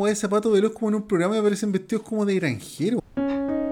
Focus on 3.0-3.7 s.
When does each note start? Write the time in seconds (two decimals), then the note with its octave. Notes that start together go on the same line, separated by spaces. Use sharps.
3.17 C#4
3.48 D#4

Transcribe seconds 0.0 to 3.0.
wea de zapato veloz como en un programa y aparecen vestidos como de granjero,